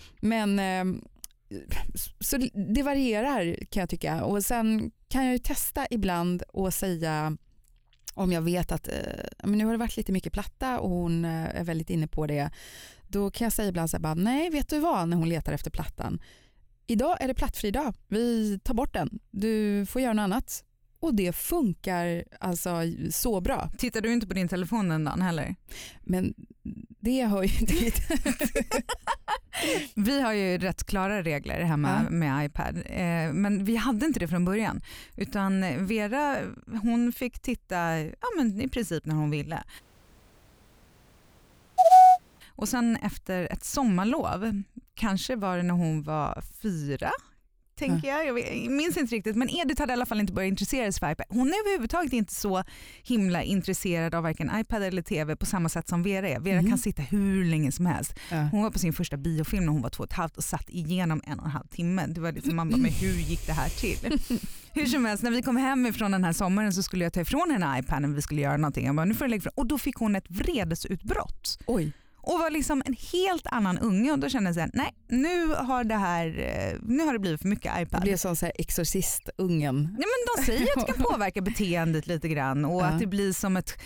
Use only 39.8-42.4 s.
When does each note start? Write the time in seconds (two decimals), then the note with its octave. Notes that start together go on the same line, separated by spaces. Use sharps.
41.78 F#5
41.84 E5
41.90 F#5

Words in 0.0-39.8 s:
Men ehm, så det varierar kan jag tycka. Och sen kan jag ju testa ibland och säga om jag vet att eh, nu har det varit lite mycket platta och hon eh, är väldigt inne på det, då kan jag säga ibland så här, bara, nej vet du vad, när hon letar efter plattan, idag är det plattfri dag, vi tar bort den, du får göra något annat och det funkar alltså så bra. Tittar du inte på din telefon den dagen heller? Men det hör ju inte Vi har ju rätt klara regler hemma ja. med iPad, eh, men vi hade inte det från början. Utan Vera hon fick titta ja, men i princip när hon ville.